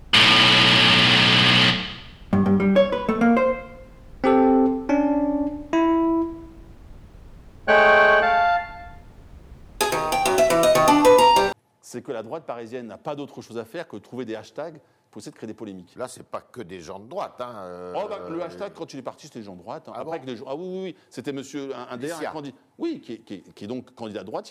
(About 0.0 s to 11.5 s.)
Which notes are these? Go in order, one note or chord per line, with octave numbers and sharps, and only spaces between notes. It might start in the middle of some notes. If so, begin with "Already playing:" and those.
B1 A2
G2
G2
G3
C#5
B4
A3
A#3
C5
C4 G4 A4
C#4 D4
E4
G#3 A3 C#5 G5 C#6 F#6
F5 A5
G#4
D#3
G5
F#2
E5
E3
D#5
D#3
D4
B4
A#5
G3